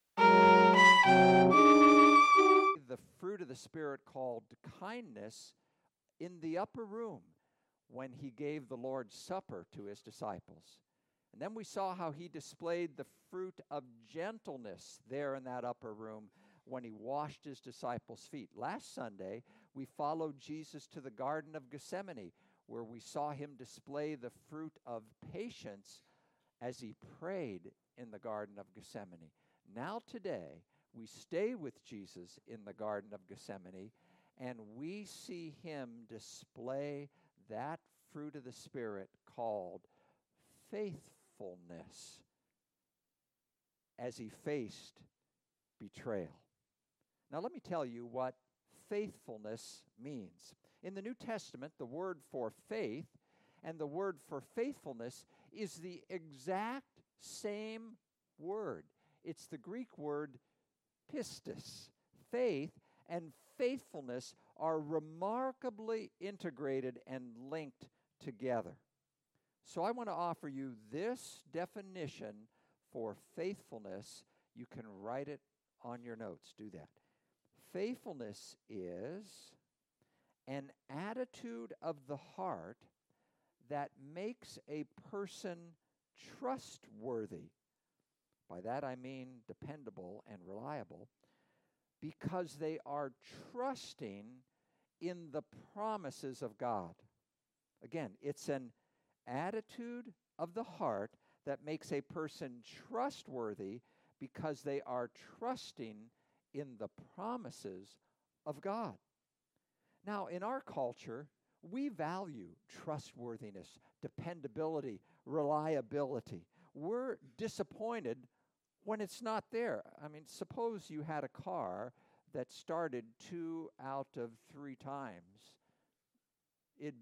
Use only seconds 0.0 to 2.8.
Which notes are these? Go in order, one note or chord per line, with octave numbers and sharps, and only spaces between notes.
F#3 G#3 A#4
B5
C3 F#3 G5
D4 D#4 G#4 D6
D#4 F#4 G4